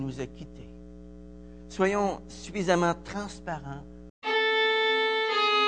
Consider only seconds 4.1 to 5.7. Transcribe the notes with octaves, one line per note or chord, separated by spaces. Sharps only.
A4
G#4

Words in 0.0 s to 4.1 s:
nous aient quittés, soyons suffisamment transparents